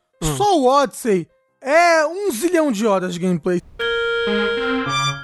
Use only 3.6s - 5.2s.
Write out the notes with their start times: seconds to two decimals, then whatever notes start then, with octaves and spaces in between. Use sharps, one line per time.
3.80 A#4 F6 G#6 G7
4.27 G#3
4.57 C4
4.86 C#3 D6